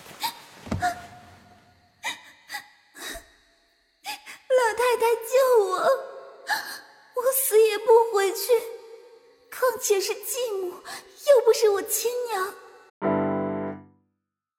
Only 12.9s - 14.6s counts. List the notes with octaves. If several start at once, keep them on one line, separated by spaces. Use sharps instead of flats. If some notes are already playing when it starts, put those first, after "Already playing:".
G2 D3 G3 B3 E4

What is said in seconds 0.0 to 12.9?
老太太救我，我死也不回去。况且是继母，又不是我亲娘，